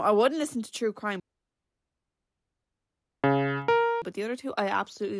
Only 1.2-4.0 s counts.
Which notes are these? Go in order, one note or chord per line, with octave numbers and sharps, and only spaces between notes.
C#3
A#4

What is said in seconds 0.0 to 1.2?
I wouldn't listen to true crime,